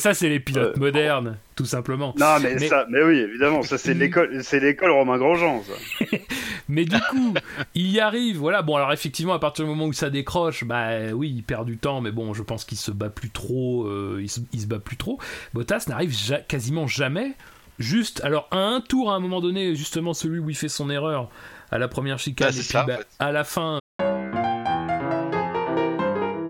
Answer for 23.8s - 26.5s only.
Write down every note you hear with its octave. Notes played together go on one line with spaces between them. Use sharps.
C2 C#5
A#2 F5
G5
E2 G5
F5
C#3 E3
E5
F2 G#4
A#4
C3 E3
A#4
G2 C5
G#4
A#4
E3